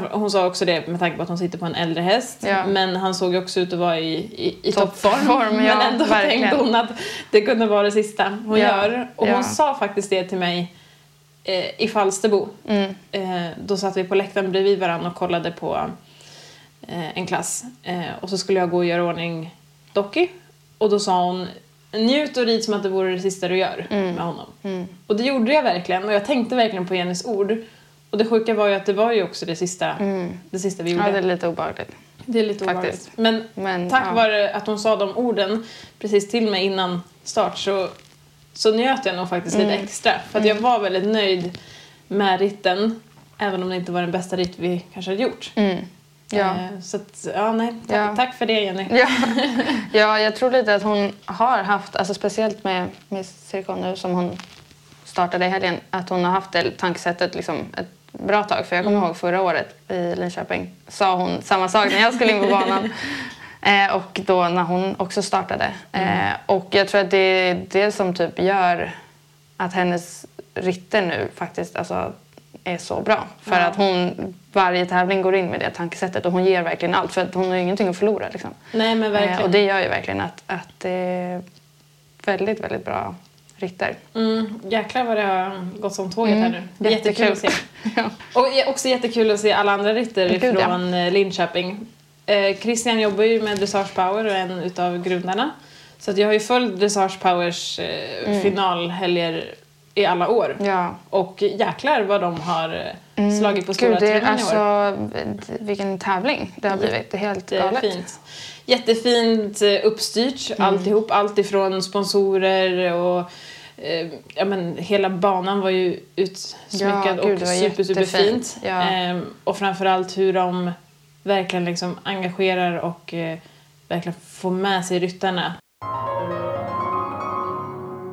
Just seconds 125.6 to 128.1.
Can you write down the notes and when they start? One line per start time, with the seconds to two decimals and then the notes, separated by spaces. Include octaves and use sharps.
125.82 A#1 C6
125.94 A#5
126.00 A#2
126.06 C#5
126.19 F3 C5
126.31 D#5
126.37 A#2
126.44 C#5
126.56 G#2 F5
126.68 C6
126.74 F#3
126.80 C#6
126.92 C#4 D#6
127.11 G#2 D#6
127.20 C#6
127.29 F#3 C6
127.48 C#3
127.67 F#3
127.84 F#3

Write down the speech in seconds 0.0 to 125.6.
Hon sa också det med tanke på att hon sitter på en äldre häst. Ja. Men han såg ju också ut att vara i, i, i Toppform, ja, men ändå verkligen. tänkte hon att det kunde vara det sista hon Ja, gör. Och hon sa faktiskt det till mig eh, i Falsterbo. Mm. Eh, då satt vi på läktaren bredvid varandra och kollade på eh, en klass. Eh, och så skulle jag gå och göra ordning Docky. Och då sa hon njut och rid som att det vore det sista du gör Mm. med honom. Och det gjorde jag verkligen. Och jag tänkte verkligen på Jennys ord. Och det sjuka var ju att det var ju också det sista, det sista vi gjorde. Mm. Ja, det är lite obehagligt. Det är lite obehagligt. Men, Men, tack ja. vare att hon sa de orden precis till mig innan start så, så njöt jag nog faktiskt lite Mm. extra. För att jag var väldigt nöjd med ritten. Även om det inte var den bästa ritt vi kanske hade gjort. Mm. Ja. Eh, så att, ja, nej. Tack, Ja. tack för det Jenny. Ja. ja, jag tror lite att hon har haft, alltså speciellt med Miss Cirkon nu som hon startade i helgen, att hon har haft det tankesättet liksom ett bra tag. För jag kommer ihåg förra året i Linköping sa hon samma sak när jag skulle in på banan. Eh, och då när hon också startade. Eh, och jag tror att det är det som typ gör att hennes ritter nu faktiskt alltså, är så bra. För Ja. att hon varje tävling går in med det tankesättet och hon ger verkligen allt. För att hon har ingenting att förlora. Liksom. Nej men verkligen. Eh, och det gör ju verkligen att, att det är väldigt, väldigt bra ritter. Mm, jäklar vad det har gått som tåget här nu. Mm. Jättekul. jättekul att se. ja. Och också jättekul att se alla andra ritter Gud, ja. från eh, Linköping. Eh, Christian jobbar ju med Dressage Power och är en utav grundarna. Så att jag har ju följt Dressage Powers eh, finalhelger i alla år. Mm. Ja. Och jäklar vad de har eh, slagit på stora trumman i år. alltså, vilken tävling det har blivit. Det är helt Det är galet. fint. Jättefint eh, uppstyrt Mm. alltihop. Allt ifrån sponsorer och eh, ja, men hela banan var ju utsmyckad Ja, gud, och super, super fint. jättefint. Ja. Ehm, och framförallt hur de verkligen liksom engagerar och eh, verkligen får med sig ryttarna.